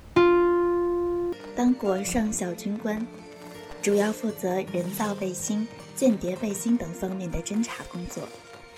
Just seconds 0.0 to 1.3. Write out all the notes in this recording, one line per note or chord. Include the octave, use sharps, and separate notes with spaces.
F4